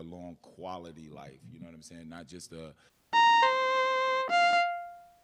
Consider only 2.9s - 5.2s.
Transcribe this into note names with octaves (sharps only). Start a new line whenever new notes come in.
A#5
C5
F5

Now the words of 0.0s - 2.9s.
long quality life. You know what I'm saying? Not just a,